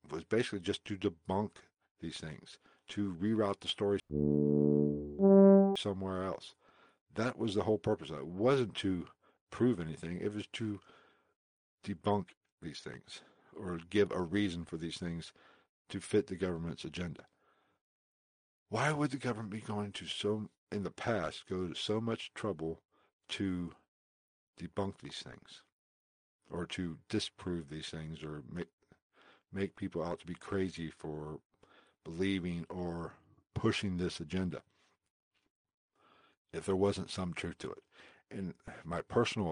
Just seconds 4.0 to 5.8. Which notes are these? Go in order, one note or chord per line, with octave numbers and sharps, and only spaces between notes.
D2
G3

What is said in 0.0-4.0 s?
was basically just to debunk these things, to reroute the story